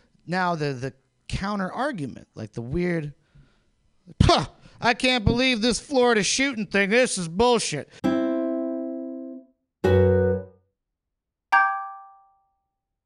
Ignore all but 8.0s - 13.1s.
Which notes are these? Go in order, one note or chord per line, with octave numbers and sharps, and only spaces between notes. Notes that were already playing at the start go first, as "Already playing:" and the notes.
C4 E4
F#2 F#4 B4
G5 A#5 D6 G6 G#6